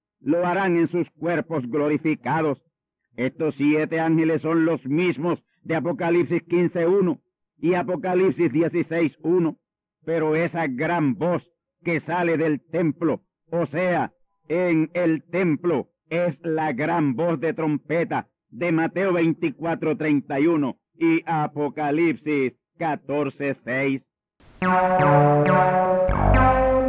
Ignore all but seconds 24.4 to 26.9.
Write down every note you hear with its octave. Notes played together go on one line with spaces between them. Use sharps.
F#3
D3
F#3
G1
C4